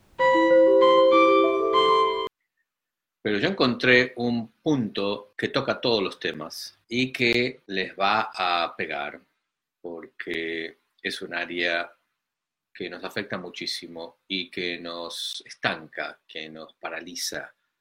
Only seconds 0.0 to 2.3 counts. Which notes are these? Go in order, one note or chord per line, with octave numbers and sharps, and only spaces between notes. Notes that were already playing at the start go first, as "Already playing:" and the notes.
C5 B5
E4
C5
G4
C5 C6
C5
E4 D6
G4
E5
A4
A4 C6
B5
B5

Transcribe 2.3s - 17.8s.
pero yo encontré un punto que toca todos los temas y que les va a pegar porque es un área que nos afecta muchísimo y que nos estanca, que nos paraliza,